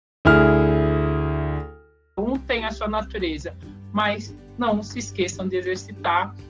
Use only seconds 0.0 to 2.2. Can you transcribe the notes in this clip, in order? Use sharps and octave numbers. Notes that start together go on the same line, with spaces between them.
D2 E4 G#4 F6